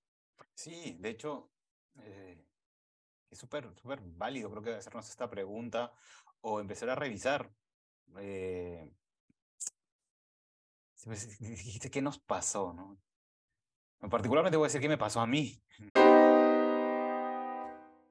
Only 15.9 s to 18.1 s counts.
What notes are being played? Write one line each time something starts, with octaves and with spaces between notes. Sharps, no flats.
B3 D#4 G4 C5 D#5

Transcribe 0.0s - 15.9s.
Sí, de hecho, eh, es súper, súper válido, creo que hacernos esta pregunta o empezar a revisar. Eh, dijiste, ¿qué nos pasó? ¿no? Particularmente voy a decir qué me pasó a mí,